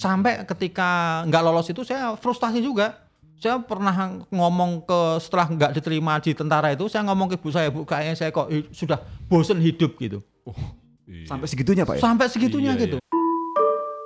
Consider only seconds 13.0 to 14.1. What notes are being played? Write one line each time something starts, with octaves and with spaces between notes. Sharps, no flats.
E4 B5
A4 D5 D6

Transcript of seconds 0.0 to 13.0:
Sampai ketika nggak lolos itu saya frustasi juga. Saya pernah ngomong ke setelah nggak diterima di tentara itu, saya ngomong ke ibu saya, bu kayaknya saya kok sudah bosen hidup gitu. Sampai segitunya Pak ya. Sampai segitunya Iya, gitu.